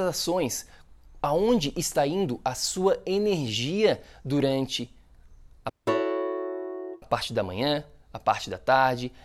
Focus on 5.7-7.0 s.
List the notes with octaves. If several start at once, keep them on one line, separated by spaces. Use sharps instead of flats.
E4 F#4 A4 C#5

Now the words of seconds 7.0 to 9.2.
parte da manhã, a parte da tarde